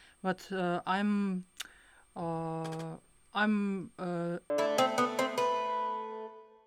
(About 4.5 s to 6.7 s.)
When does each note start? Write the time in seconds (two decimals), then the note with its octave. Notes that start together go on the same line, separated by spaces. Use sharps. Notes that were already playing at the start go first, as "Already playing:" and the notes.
Already playing: D3
4.58 A3 E4
4.78 C4
4.98 A3 B3
5.19 C4
5.38 A3 B4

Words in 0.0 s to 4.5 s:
but uh, I'm uh, I'm uh,